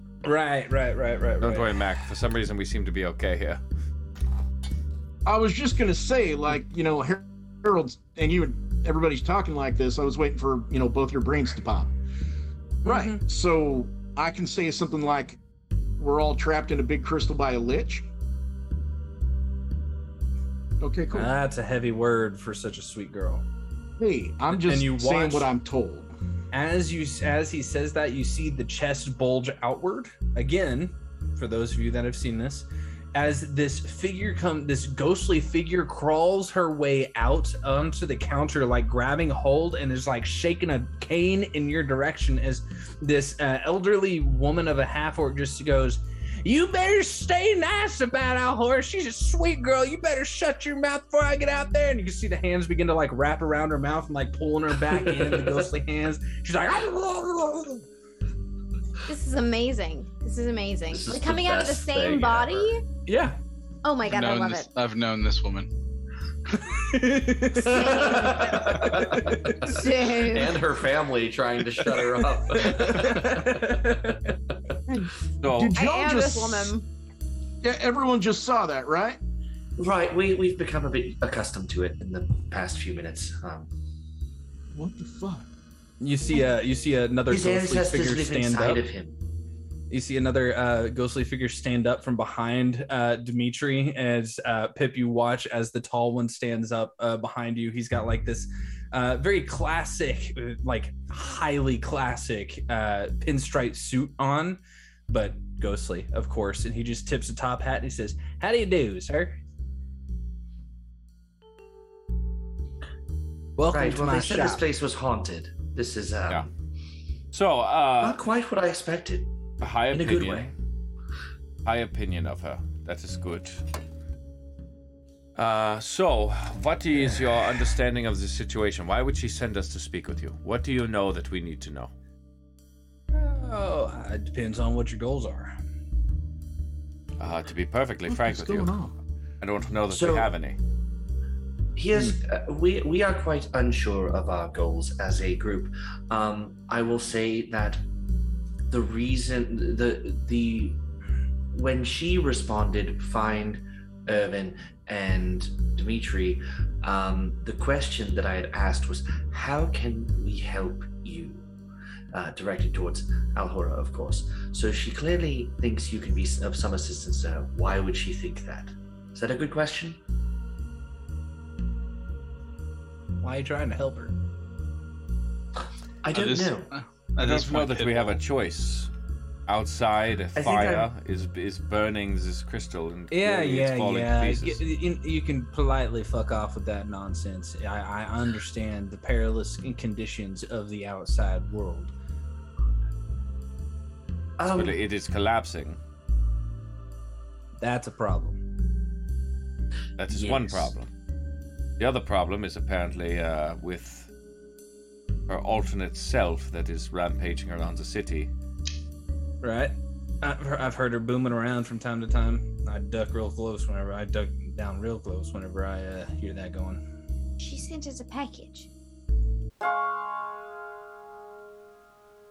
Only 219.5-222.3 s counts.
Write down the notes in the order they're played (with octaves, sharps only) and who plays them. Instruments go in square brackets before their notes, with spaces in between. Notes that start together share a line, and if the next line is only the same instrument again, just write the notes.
[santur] G#3 F5 C#6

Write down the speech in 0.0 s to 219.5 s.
Right, right, right, right. Don't right. worry, Mac. For some reason, we seem to be okay here. I was just gonna say, like, you know, Har- Harold's and you and everybody's talking like this. I was waiting for you know both your brains to pop. Right. Mm-hmm. So I can say something like, "We're all trapped in a big crystal by a lich." Okay, cool. That's a heavy word for such a sweet girl. hey, I'm just and you saying what I'm told. as you as he says that you see the chest bulge outward again for those of you that have seen this as this figure come this ghostly figure crawls her way out onto the counter like grabbing hold and is like shaking a cane in your direction as this uh, elderly woman of a half orc just goes you better stay nice about our horse. She's a sweet girl. You better shut your mouth before I get out there. And you can see the hands begin to like wrap around her mouth and like pulling her back in, the ghostly hands. She's like, This is amazing. This is amazing. This is coming out of the same thing body. yeah. Oh my god, I love this, it. I've known this woman. Same. and her family trying to shut her up. So, Did y'all am just this woman. Yeah, everyone just saw that, right? right, we we've become a bit accustomed to it in the past few minutes. Um, What the fuck? You see a you see another his ghostly figure stand inside up. of him. You see another uh, ghostly figure stand up from behind uh, Dimitri as uh, Pip. You watch as the tall one stands up uh, behind you. He's got like this uh, very classic, uh, like highly classic uh, pinstripe suit on, but ghostly, of course. And he just tips a top hat and he says, "How do you do, sir?" Welcome Right, to well, my they said shop. this place was haunted. This is um, Yeah. so uh, not quite what I expected. a high in a opinion. good way. High opinion of her. That is good. Uh, so, what is your understanding of the situation? Why would she send us to speak with you? What do you know that we need to know? Oh, it depends on what your goals are. Uh, to be perfectly What frank with you, on? I don't know that So- we have any. Here's uh, we we are quite unsure of our goals as a group. Um, I will say that the reason the the when she responded, find Irvin and Dimitri, um, the question that I had asked was, "How can we help you?" Uh, directed towards Alhora, of course. So she clearly thinks you can be of some assistance to her. Why would she think that? Is that a good question? Why are you trying to help her? I don't just- know. I don't know that we have a choice. Outside, a think fire is is burning this crystal and Yeah, clearly yeah, it's falling yeah. to pieces. Y- You, you can politely fuck off with that nonsense. I, I understand the perilous conditions of the outside world. Um, but it is collapsing. That's a problem. That is one Yes. problem. The other problem is apparently uh, with her alternate self that is rampaging around the city. Right? I've heard her booming around from time to time. I duck real close whenever I duck down real close whenever I uh, hear that going. She sent us a package.